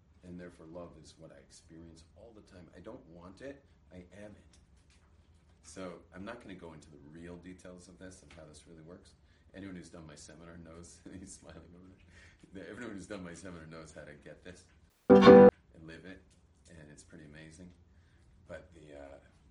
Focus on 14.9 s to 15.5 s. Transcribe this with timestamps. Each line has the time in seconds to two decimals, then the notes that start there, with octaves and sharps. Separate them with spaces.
15.10 G3 B3
15.26 G3 B3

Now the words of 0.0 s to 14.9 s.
and therefore love is what I experience all the time. I don't want it, I am it. So I'm not going to go into the real details of this, of how this really works. Anyone who's done my seminar knows, he's smiling over there. Everyone who's done my seminar knows how to get this